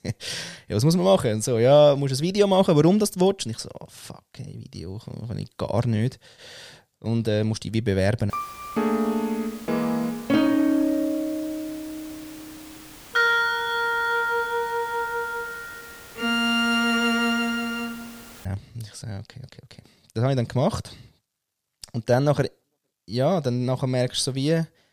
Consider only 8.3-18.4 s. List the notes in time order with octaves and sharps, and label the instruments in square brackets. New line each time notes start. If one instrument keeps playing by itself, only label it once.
[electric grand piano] D6
A3 A#3 D4 G#4
E3 G#3 A#3
[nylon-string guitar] C#4 D#4
[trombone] A#4 [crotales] F6 F#6 A#6
[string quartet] A#3 F6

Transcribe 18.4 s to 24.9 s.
Und ich so, okay, okay, okay. Das habe ich dann gemacht. Und dann nachher, ja, dann nachher merkst du so wie,